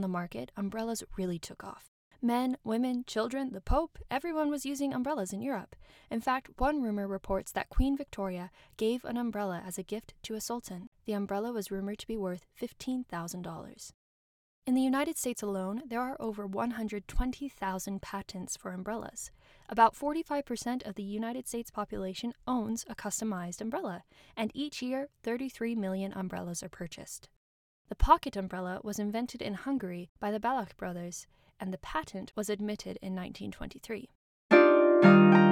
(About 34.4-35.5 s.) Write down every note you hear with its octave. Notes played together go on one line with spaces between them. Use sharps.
D4 D#4 F4 G4 D5
D#3 G3 F5 A#5 D#6
G5 A#5